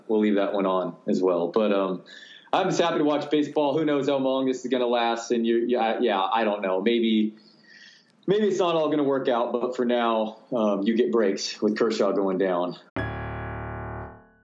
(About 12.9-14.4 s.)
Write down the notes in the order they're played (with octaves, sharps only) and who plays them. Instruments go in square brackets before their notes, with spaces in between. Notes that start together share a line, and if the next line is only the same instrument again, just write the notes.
[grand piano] D1 G#6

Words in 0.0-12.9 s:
We'll leave that one on as well. But um, I'm just happy to watch baseball. Who knows how long this is going to last? And you, yeah, yeah, I don't know. Maybe, maybe it's not all going to work out. But for now, um, you get breaks with Kershaw going down.